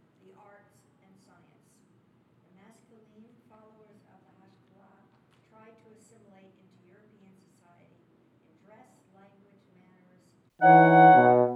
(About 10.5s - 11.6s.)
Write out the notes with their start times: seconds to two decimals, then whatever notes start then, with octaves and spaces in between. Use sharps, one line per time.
10.62 E3 D#4 C#5 F#5
11.15 B2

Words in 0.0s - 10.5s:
the arts, and science. The Maskilim followers of the Hashkalah tried to assimilate into European society in dress, language, manners,